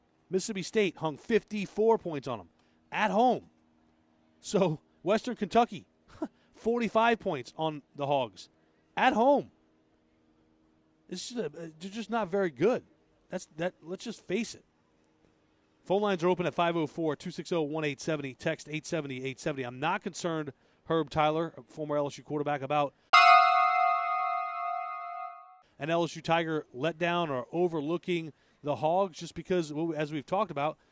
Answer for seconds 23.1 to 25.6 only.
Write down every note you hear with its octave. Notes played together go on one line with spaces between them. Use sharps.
F5 F#5 C#6 D#6 E6 C7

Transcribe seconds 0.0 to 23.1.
Mississippi State hung 54 points on them at home. So Western Kentucky 45 points on the Hogs at home. It's just, uh, they're just not very good. That's that. Let's just face it. Phone lines are open at 504 260 1870. Text 870 870. I'm not concerned, Herb Tyler, former LSU quarterback, about